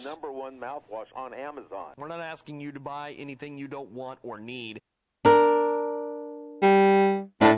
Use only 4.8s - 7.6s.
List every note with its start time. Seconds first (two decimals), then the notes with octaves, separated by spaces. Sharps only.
5.25 D4 A#4
6.62 G3
7.41 A2 D4 A5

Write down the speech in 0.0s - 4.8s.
the number one mouthwash on Amazon. We're not asking you to buy anything you don't want or need.